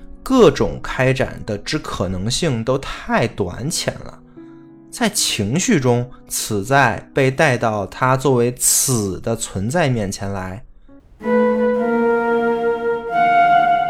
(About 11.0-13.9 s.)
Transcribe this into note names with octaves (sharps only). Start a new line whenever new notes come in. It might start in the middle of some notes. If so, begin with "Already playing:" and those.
A3 B4
A#3 A#4
F5 F#5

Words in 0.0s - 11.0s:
各种开展的之可能性都太短浅了，在情绪中，此在被带到它作为此的存在面前来；